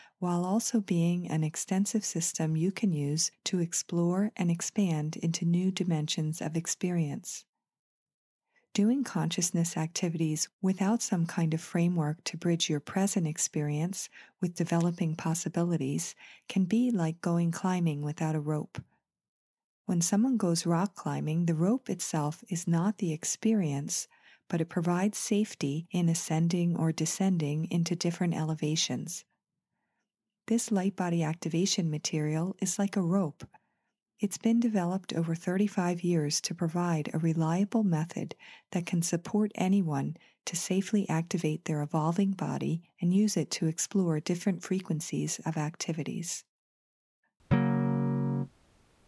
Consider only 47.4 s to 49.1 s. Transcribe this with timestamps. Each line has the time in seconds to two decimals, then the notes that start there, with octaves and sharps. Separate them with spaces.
47.51 C#3 F#3 A#3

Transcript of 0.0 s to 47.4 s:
while also being an extensive system you can use to explore and expand into new dimensions of experience doing consciousness activities without some kind of framework to bridge your present experience with developing possibilities can be like going climbing without a rope. When someone goes rock climbing, the rope itself is not the experience, but it provides safety in ascending or descending into different elevations. This light body activation material is like a rope it's been developed over 35 years to provide a reliable method that can support anyone to safely activate their evolving body and use it to explore different frequencies of activities.